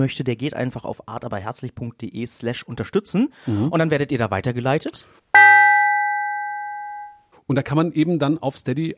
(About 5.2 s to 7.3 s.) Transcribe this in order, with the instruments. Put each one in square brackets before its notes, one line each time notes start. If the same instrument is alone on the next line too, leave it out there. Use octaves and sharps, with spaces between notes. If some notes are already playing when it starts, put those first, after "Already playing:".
[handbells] G#5 G6 B6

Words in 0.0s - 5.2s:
möchte, der geht einfach auf artaberherzlich.de slash unterstützen und dann werdet ihr da weitergeleitet.